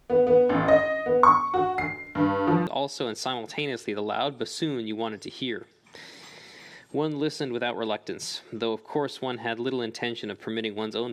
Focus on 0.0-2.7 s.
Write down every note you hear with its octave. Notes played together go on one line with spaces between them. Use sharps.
B3
B3
A1
D#5
B3
C#6
F#4
C7
G2
F3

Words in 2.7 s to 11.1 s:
also and simultaneously the loud bassoon you wanted to hear. One listened without reluctance, though of course one had little intention of permitting one's own